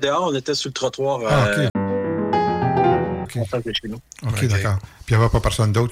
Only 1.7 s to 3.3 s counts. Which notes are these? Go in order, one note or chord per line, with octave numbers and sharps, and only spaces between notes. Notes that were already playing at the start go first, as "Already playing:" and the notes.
G2
B3
E3
G#3
F2 G#4
F2
C3 G4
E3 G4
F4
E2 F#4
F#3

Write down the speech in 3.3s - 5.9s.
de chez nous. OK, d'accord. Puis il n'y avait pas personne d'autre